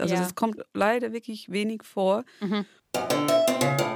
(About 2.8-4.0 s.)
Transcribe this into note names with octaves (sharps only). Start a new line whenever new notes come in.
F#2
D3
E5
C4
C#3
A2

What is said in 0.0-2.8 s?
Also Ja. das kommt leider wirklich wenig vor. Mhm.